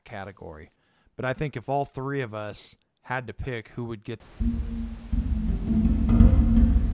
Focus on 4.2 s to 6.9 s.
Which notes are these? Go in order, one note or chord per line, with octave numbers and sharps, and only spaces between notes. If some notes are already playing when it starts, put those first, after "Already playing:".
A#3
C4
A3
G3
A3
A#3
C4
A#3
C4
C4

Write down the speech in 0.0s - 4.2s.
category. But I think if all three of us had to pick who would get